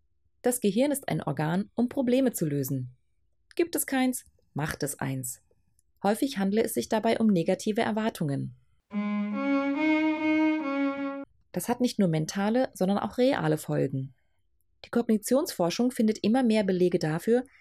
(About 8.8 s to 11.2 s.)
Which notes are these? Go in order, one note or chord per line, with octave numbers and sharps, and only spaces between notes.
G#3
C#4
D#4
D#4
C#4